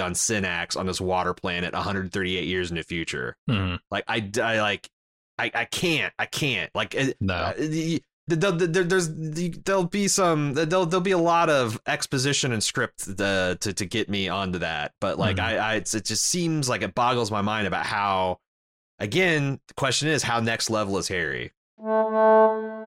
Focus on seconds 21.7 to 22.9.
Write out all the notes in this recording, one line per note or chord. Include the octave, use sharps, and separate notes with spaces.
A3
A3